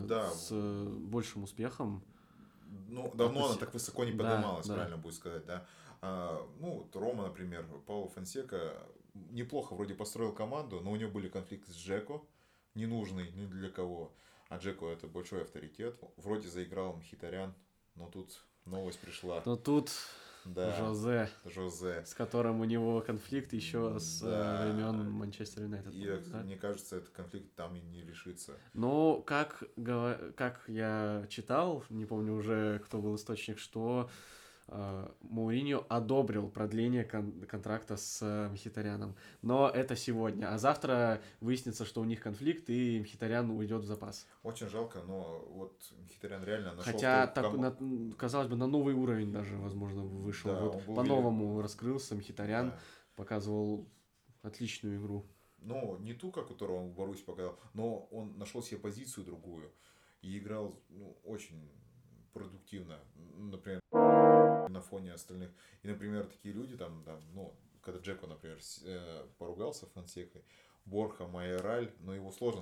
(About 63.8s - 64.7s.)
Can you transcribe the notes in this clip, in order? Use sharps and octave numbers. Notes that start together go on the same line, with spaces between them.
D#3 A#3 C#4 E4 A#4 B4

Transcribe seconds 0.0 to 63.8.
да. с большим успехом. Ну, давно она так высоко не поднималась, да, правильно да. будет сказать, да. А, ну, вот Рома, например, Паула Фонсека неплохо вроде построил команду, но у него были конфликты с Джеко, ненужный ни для кого. А Джеко это большой авторитет. Вроде заиграл Мхитарян, но тут новость пришла. Но тут да, Жозе, Жозе, с которым у него конфликт еще с да. Э, времен Манчестер Юнайтед. И да? мне кажется, этот конфликт там и не решится. Ну, как, как я читал, не помню уже, кто был источник, что Мауриньо одобрил продление кон- контракта с э, Мхитаряном. Но это сегодня. А завтра выяснится, что у них конфликт, и Мхитарян уйдет в запас. Очень жалко, но вот Мхитарян реально нашел... Хотя, так, кому... на, казалось бы, на новый уровень даже, возможно, вышел. Да, вот по-новому велик... раскрылся Мхитарян, да. показывал отличную игру. Ну, не ту, как которую он в Баруси показал, но он нашел себе позицию другую и играл ну, очень продуктивно, например,